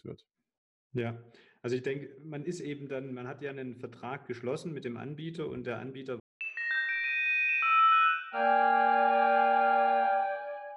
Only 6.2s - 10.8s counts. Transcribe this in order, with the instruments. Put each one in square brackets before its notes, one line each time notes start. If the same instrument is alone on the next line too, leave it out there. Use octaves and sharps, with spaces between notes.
[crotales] E7
A#6
G6
D7
D#7
D#7
E7
E6
D#7
F#6
[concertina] A#3 F6 [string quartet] D5 G#5 [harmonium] G5